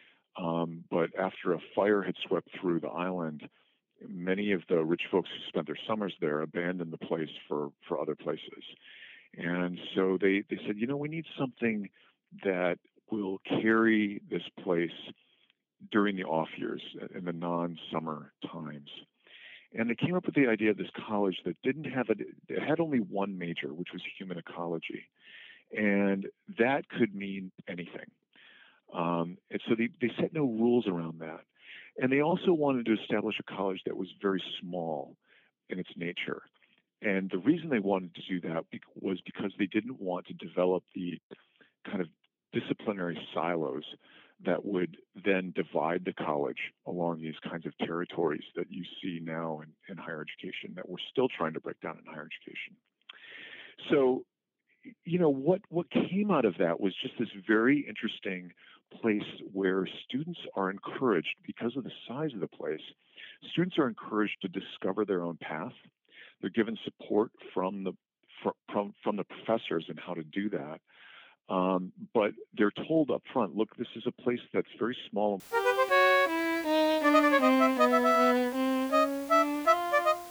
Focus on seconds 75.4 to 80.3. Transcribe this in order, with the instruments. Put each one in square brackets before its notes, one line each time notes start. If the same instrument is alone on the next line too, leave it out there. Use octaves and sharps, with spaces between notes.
[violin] G4 [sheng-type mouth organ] A#4
[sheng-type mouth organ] B4
C5
[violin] F#4 [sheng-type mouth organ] C#5
[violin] E4
D#4
[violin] D4 [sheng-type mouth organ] D5
[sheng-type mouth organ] D#5
D5
C#5
[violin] C4 [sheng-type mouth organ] D#5
[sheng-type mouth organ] E5
[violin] B3 [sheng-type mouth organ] D#5
[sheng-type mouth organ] E5
E5
[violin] B3
C4
[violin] C#4 [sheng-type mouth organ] D#5
[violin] D4 [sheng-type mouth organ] E5
[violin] F4 [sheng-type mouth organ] E5
[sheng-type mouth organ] D5
D#5